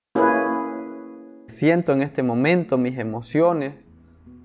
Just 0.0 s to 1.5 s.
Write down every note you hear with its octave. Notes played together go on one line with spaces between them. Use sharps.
A#3 C#4 E4 G#4 B4